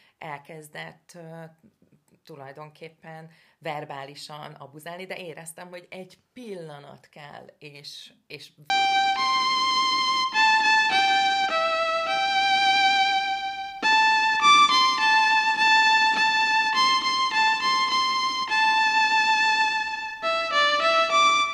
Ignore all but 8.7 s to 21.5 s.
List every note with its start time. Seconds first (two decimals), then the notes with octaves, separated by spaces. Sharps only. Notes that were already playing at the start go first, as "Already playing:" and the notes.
Already playing: G5
9.18 C6
10.34 A5
10.63 A5
10.92 G5
11.51 E5
12.09 G5
13.83 A5
14.42 D6
14.71 C6
15.00 A5
15.58 A5
16.16 A5
16.75 C6
17.04 C6
17.33 A5
17.62 C6
17.91 C6
18.50 A5
20.23 E5
20.53 D5
20.82 E5
21.12 D6